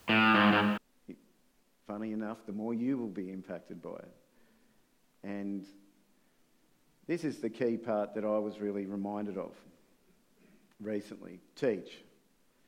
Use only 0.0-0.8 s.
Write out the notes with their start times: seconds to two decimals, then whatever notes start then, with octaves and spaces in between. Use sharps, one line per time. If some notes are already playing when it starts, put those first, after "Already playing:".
0.09 A2
0.34 G#2
0.53 G#2